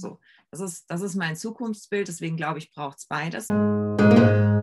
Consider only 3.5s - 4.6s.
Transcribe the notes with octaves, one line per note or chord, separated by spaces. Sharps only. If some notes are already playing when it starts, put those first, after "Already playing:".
Already playing: G#2 G#3
G#2 G#3
A#3
G#2 G#3